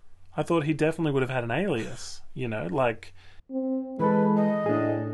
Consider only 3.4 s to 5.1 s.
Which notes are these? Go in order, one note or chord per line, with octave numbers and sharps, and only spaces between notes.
C4
E3 G#3 A4 B4
D#5
A2 D4 G#4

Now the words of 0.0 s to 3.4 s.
I thought he definitely would have had an alias, you know, like